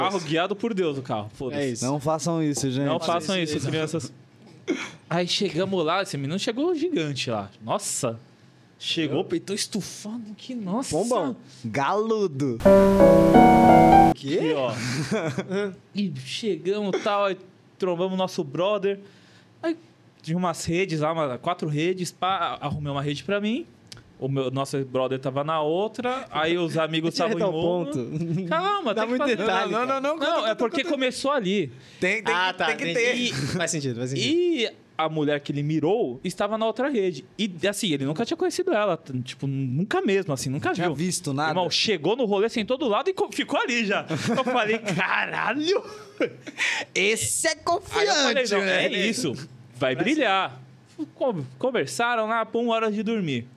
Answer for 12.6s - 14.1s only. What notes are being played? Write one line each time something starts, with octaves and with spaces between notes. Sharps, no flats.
G3 D5
E3 C#5
A#3 F#5
F#5
E3 F5
G5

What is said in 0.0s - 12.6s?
Carro guiado por Deus, o carro. Foda-se. É isso. Não façam isso, gente. Não façam isso, isso, crianças. Aí chegamos lá, esse menino chegou gigante lá. Nossa. Chegou, peitou estufando, que nossa. Bombão. Galudo.